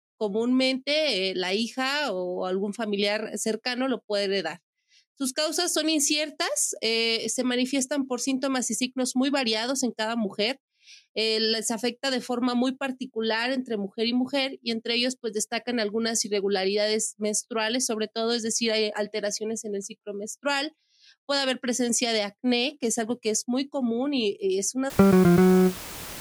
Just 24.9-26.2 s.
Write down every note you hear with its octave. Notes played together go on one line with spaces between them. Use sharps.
G3
F#3
F3
F#3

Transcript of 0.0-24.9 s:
comúnmente la hija o algún familiar cercano lo puede heredar. Sus causas son inciertas, eh, se manifiestan por síntomas y signos muy variados en cada mujer. Eh, les afecta de forma muy particular entre mujer y mujer y entre ellos pues destacan algunas irregularidades menstruales, sobre todo, es decir, hay alteraciones en el ciclo menstrual, puede haber presencia de acné, que es algo que es muy común y, es uno